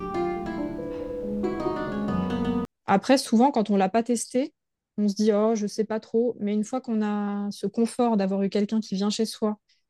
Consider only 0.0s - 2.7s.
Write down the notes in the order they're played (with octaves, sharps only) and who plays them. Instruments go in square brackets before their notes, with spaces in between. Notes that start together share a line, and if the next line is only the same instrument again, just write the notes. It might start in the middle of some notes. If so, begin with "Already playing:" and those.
Already playing: [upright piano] F#3 A3 D4 [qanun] G4
[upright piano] F#3 [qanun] F4
[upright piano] A3
[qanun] E4
[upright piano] D4
B4
B4
G#3
[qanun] E4 [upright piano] F#4
[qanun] D#4
[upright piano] F#4
[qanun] D4
[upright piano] G#3 [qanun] C#4
[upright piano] F#2 [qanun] B3
[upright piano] A#3 [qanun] B3
[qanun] B3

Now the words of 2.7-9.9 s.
après, souvent, quand on l'a pas testé, on se dit, oh, je sais pas trop. Mais une fois qu'on a ce confort d'avoir eu quelqu'un qui vient chez soi,